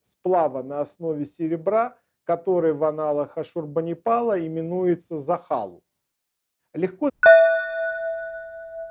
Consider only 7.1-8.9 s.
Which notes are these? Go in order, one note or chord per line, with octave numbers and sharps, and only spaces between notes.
E5 F#6